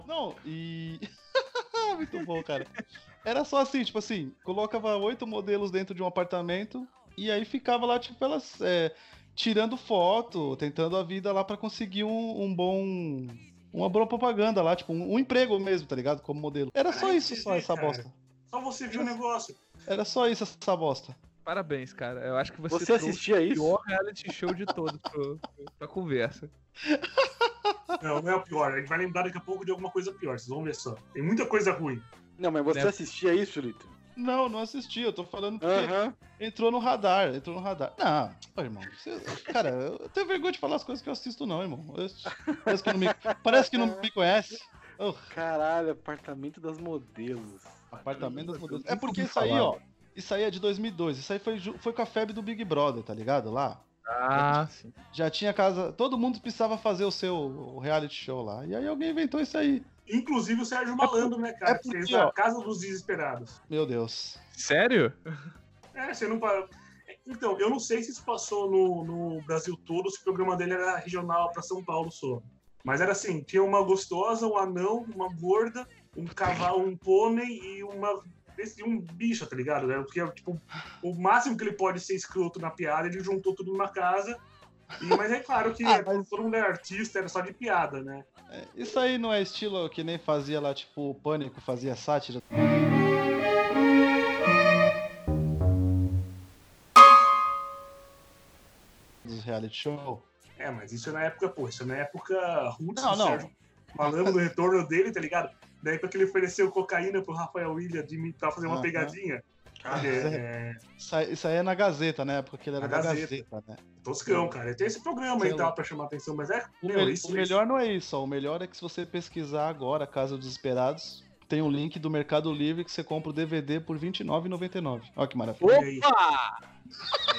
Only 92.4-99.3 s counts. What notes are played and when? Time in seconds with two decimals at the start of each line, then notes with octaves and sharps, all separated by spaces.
92.53 A#2 D#3 D4 D#4
92.90 C#4 G4
93.38 G#4 D#5
93.74 C#4 A#4
94.44 F3 D5 D#5
95.28 D#2
95.61 F#2
96.96 C#5 C6 D#6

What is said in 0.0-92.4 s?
Não, e. Muito bom, cara. Era só assim, tipo assim, colocava oito modelos dentro de um apartamento e aí ficava lá, tipo, elas é, tirando foto, tentando a vida lá pra conseguir um, um bom. Uma boa propaganda lá, tipo, um, um emprego mesmo, tá ligado? Como modelo. Era só isso, só essa bosta. Só você viu o negócio. Era só isso, essa bosta. Parabéns, cara. Eu acho que você, Você assistia o isso? pior reality show de todos pro, pra conversa. Não, não é o pior. A gente vai lembrar daqui a pouco de alguma coisa pior. Vocês vão ver só. Tem muita coisa ruim. Não, mas você Né? assistia isso, Julito? Não, não assisti, eu tô falando porque Aham. entrou no radar, entrou no radar. Não, ô, irmão, você- cara, eu tenho vergonha de falar as coisas que eu assisto, não, irmão. Eu- parece, que não me, parece que não me conhece. Oh, Caralho, apartamento das modelos. apartamento das modelos. É porque isso aí, ó. Isso aí é de 2002. Isso aí foi, foi com a febre do Big Brother, tá ligado? Lá. Ah, sim. Já tinha casa. Todo mundo precisava fazer o seu o reality show lá. E aí alguém inventou isso aí. Inclusive o Sérgio Malandro, né, cara? é que porque, fez a ó. Casa dos Desesperados. Meu Deus. Sério? É, você não para. Então, eu não sei se isso passou no, no Brasil todo, se o programa dele era regional pra São Paulo só. Mas era assim, tinha uma gostosa, um anão, uma gorda, um cavalo, um pônei e uma esse- um bicho, tá ligado? né? Porque tipo, o máximo que ele pode ser escroto na piada, ele juntou tudo numa casa. E, mas é claro que Ah, mas- todo mundo é artista, era só de piada, né? É, isso aí não é estilo que nem fazia lá, tipo, o Pânico fazia sátira